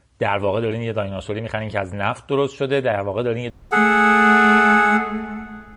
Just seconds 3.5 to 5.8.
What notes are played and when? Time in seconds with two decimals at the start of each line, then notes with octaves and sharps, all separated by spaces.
3.72 A3 G#4 A4 F#5